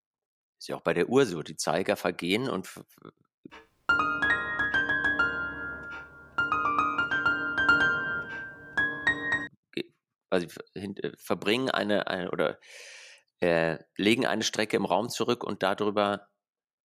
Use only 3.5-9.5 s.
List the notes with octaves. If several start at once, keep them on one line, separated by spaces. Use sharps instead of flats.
F6
D#6
G#6
A#6
G#6
G6
G#6
G#6
F6
F6
D#6
D6
D#6
F6
G6
F6
G6
F6
G6
G#6
A#6
A#6